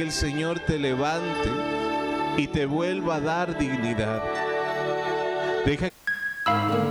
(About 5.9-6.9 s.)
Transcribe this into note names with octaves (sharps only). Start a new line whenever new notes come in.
G#6
G#2 D#3 F5 B5 E6
D3 A#3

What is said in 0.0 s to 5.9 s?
el Señor te levante y te vuelva a dar dignidad. Deja